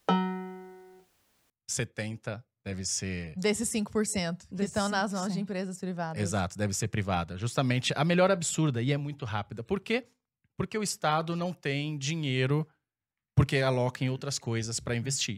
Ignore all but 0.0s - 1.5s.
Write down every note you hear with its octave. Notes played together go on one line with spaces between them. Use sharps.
F#3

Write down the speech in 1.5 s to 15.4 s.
70 deve ser. Desses 5% que Desses estão nas mãos 5%. de empresas privadas. Exato, deve ser privada. Justamente a melhor absurda e é muito rápida. Por quê? Porque o Estado não tem dinheiro, porque aloca em outras coisas para investir.